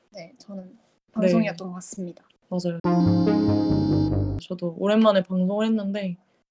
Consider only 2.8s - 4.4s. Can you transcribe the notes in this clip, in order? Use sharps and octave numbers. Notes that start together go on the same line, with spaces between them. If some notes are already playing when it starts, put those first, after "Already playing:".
F3 D#4
E4
C#4 D#4
G#2
G#3
G#2
G1
G1
G1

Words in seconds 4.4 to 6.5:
저도 오랜만에 방송을 했는데